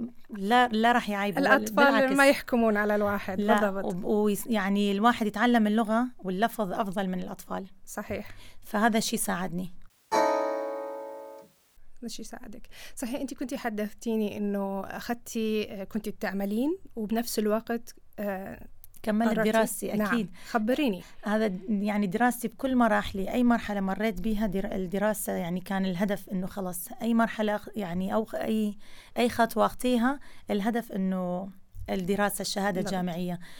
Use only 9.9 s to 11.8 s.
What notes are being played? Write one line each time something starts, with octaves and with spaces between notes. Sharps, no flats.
C#4 D#4 E4 F#4 A4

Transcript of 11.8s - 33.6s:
هذا الشيء يساعدك صحيح انت كنتي حدثتيني إنه اخذتي كنتي تعملين وبنفس الوقت آه كملت دراستي نعم. أكيد نعم. خبريني هذا يعني دراستي بكل مراحلي أي مرحلة مريت بها الدراسة يعني كان الهدف إنه خلص أي مرحلة يعني أو أي أي خطوة أخطيها الهدف إنه الدراسة الشهادة نعم. الجامعية